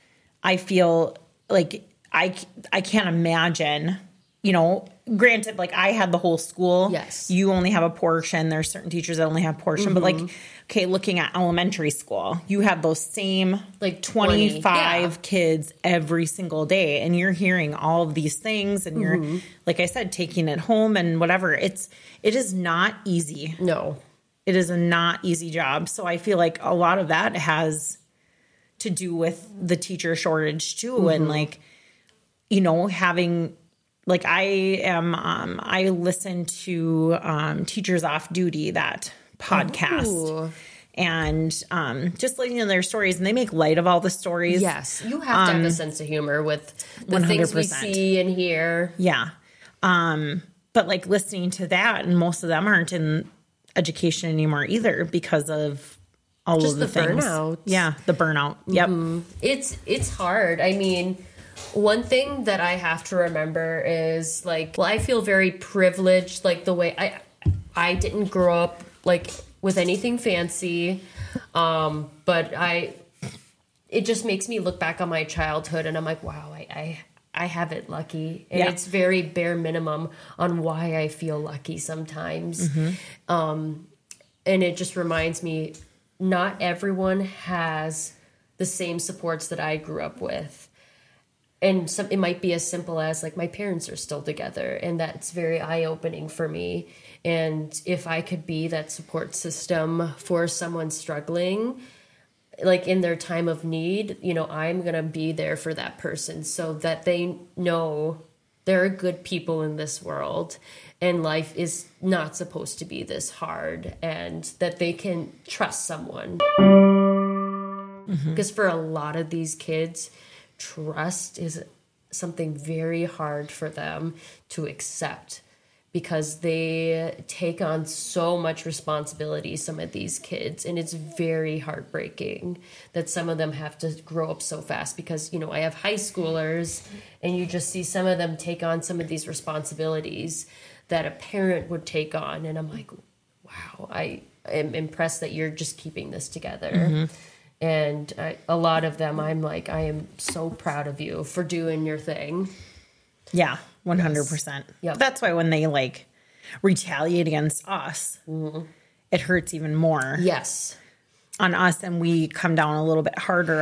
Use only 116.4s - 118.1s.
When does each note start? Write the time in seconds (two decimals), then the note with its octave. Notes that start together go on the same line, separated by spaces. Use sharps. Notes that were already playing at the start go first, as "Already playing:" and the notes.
Already playing: D5
116.58 G3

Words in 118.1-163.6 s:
Mm-hmm. Because for a lot of these kids, trust is something very hard for them to accept because they take on so much responsibility some of these kids and it's very heartbreaking that some of them have to grow up so fast because you know I have high schoolers and you just see some of them take on some of these responsibilities that a parent would take on. And I'm like wow I am impressed that you're just keeping this together mm-hmm. And I, a lot of them I'm like I am so proud of you for doing your thing Yeah, one hundred percent. Yep. That's why when they like retaliate against us, it hurts even more yes on us, and we come down a little bit harder.